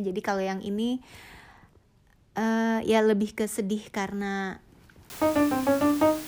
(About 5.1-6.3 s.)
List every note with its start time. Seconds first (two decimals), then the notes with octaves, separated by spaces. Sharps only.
5.21 D#4
5.36 D4
5.51 C4
5.67 C#4
5.81 D4
6.01 D#4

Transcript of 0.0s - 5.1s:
Jadi kalau yang ini uh, ya lebih ke sedih karena